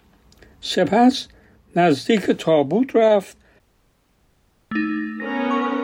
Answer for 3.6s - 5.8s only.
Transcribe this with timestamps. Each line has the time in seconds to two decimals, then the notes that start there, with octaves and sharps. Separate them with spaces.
4.71 A3 D#4
5.20 B3 C#4 A#4 A#6
5.51 C#6